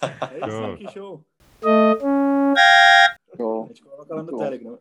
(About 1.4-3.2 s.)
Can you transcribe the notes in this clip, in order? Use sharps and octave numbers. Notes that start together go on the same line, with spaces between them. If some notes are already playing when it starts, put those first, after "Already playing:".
A3 D#5
C#4
F5 G5 G#6 A#6